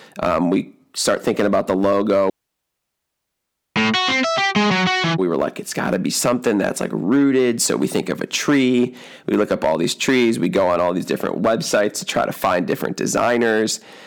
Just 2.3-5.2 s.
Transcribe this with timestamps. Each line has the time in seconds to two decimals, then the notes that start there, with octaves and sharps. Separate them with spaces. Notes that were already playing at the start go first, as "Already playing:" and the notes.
3.77 A2
3.95 F#4
4.08 C4
4.24 E5
4.38 G4
4.56 G#3
4.71 F#3
4.87 F#4
5.04 E3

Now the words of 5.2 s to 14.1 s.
We were like, it's got to be something that's like rooted. So we think of a tree. We look up all these trees. We go on all these different websites to try to find different designers.